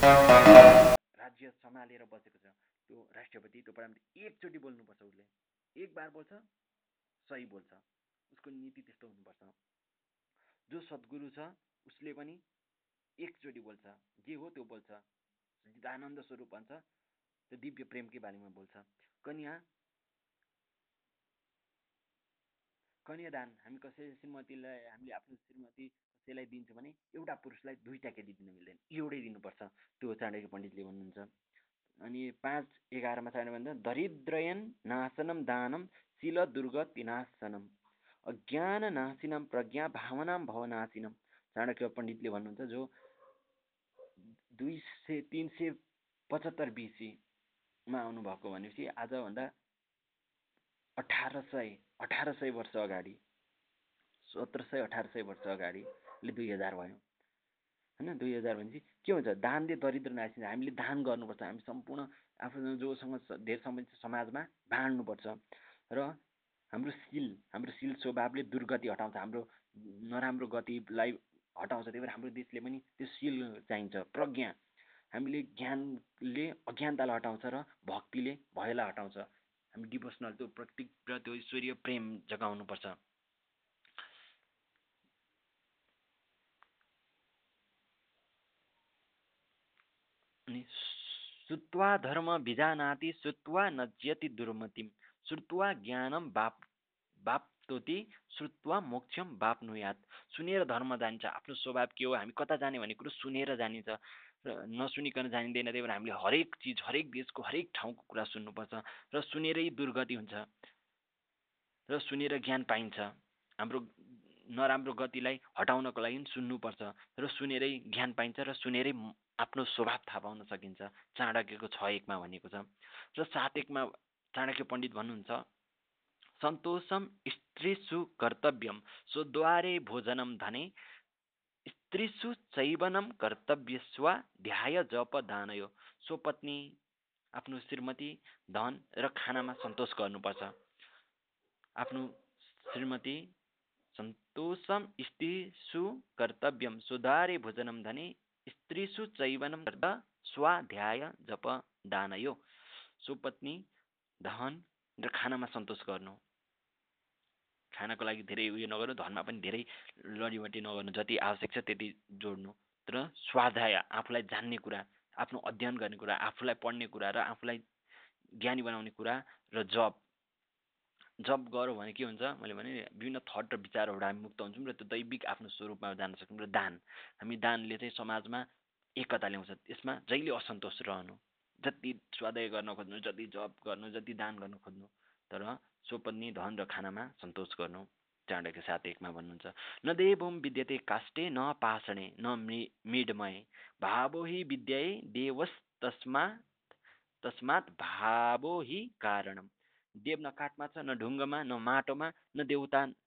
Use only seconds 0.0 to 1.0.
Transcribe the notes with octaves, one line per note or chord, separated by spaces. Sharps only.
C#3
B2
G#2
B2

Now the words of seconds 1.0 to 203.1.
राज्य सम्हालेर बसेको छ त्यो राष्ट्रपति त्यो प्रधानमन्त्री एकचोटि बोल्नुपर्छ उसले। एक बार बोल्छ सही बोल्छ। उसको नीति त्यस्तो हुनुपर्छ। जो सद्गुरु छ उसले पनि एकचोटि बोल्छ जे हो त्यो बोल्छ। आनन्द स्वरूप भन्छ त्यो दिव्य प्रेमकै बारेमा बोल्छ। कन्या कन्यादान हामी कसै श्रीमतीलाई हामीले आफ्नो श्रीमती कसैलाई दिन्छौँ भने एउटा पुरुषलाई दुईवटा केटी दिन मिल्दैन एउटै दिनुपर्छ। त्यो चाणक्य पण्डितले भन्नुहुन्छ। अनि पाँच एघारमा छ भन्दा दरिद्रयन नाशनम दानम शिल दुर्गतिनाशनम अज्ञान नाशिनम प्रज्ञा भावना भवनाशिनम चाणक्य पण्डितले भन्नुहुन्छ जो दुई सय तिन सय पचहत्तर बिसीमा आउनुभएको भनेपछि आजभन्दा अठार सय अठार सय वर्ष अगाडि सत्र सय अठार सय वर्ष अगाडि दुई हजार भयो। होइन दुई हजार भनेपछि के हुन्छ? दानले दरिद्र नासिन्छ हामीले दान गर्नुपर्छ। हामी सम्पूर्ण आफ्नो जोसँग धेरै समय समाजमा बाँड्नुपर्छ। र हाम्रो सिल हाम्रो सिल स्वभावले दुर्गति हटाउँछ। हाम्रो नराम्रो गतिलाई हटाउँछ त्यही भएर हाम्रो देशले पनि त्यो सिल चाहिन्छ प्रज्ञा। हामीले ज्ञानले अज्ञानतालाई हटाउँछ र भक्तिले भयलाई हटाउँछ। हामी डिभोसनल त्यो प्रतीक र त्यो ईश्वरीय प्रेम जगाउनुपर्छ। अनि श्रुत्वा धर्म भिजानाति श्रुत्वा नज्यति दुर्मतिम। श्रुत्वा ज्ञानम बाप बाप्तोति श्रुत्वा मोक्षम बाप्नुयात। सुनेर धर्म जान्छ। आफ्नो स्वभाव के हो? हामी कता जाने भन्ने कुरो सुनेर जानिन्छ। र नसुनिकन जानिँदैन त्यही भएर हामीले हरेक चिज हरेक देशको हरेक ठाउँको कुरा सुन्नुपर्छ। र सुनेरै दुर्गति हुन्छ। र सुनेर ज्ञान पाइन्छ। हाम्रो नराम्रो गतिलाई हटाउनको लागि सुन्नुपर्छ। र सुनेरै ज्ञान पाइन्छ र सुनेरै आफ्नो स्वभाव थाहा पाउन सकिन्छ। चाणक्यको छ एकमा भनेको छ। र सात एकमा चाणक्य पण्डित भन्नुहुन्छ। सन्तोषम स्त्रीसु कर्तव्यम स्वद्वारे भोजनम धने स्त्रीसु चैवनम कर्तव्यस्वा ध्याय जप दानयो स्वपत्नी आफ्नो श्रीमती धन र खानामा सन्तोष गर्नुपर्छ। आफ्नो श्रीमती सन्तोषम स्त्रीसु कर्तव्यम सुधारे भोजनम धने स्त्रीसु चैवनम गर्दा स्वाध्याय जप दानयो सुपत्नी धन र खानामा सन्तोष गर्नु। खानाको लागि धेरै उयो नगर्नु धनमा पनि धेरै लडीबटी नगर्नु जति आवश्यक छ त्यति जोड्नु। र स्वाध्याय आफूलाई जान्ने कुरा आफ्नो अध्ययन गर्ने कुरा आफूलाई पढ्ने कुरा र आफूलाई ज्ञानी बनाउने कुरा र जब जब गरौँ भने के हुन्छ? मैले भने विभिन्न थट र विचारबाट हामी मुक्त हुन्छौँ र त्यो दैविक आफ्नो स्वरूपमा जान सक्छौँ र दान। हामी दानले चाहिँ समाजमा एकता ल्याउँछ। यसमा जहिले असन्तोष रहनु। जति स्वादय गर्न खोज्नु जति जप गर्नु जति दान गर्न खोज्नु। तर स्वपत्नी धन र खानामा सन्तोष गर्नु। चाणक्य सात एकमा भन्नुहुन्छ न देवम विद्यते काष्टे न पाषणे न मृडमय। भावो हि विद्याए देवस तस्मात् तस्मात् भावो हि कारणम। देव न काठमा छ न ढुङ्गामा न माटोमा न देउता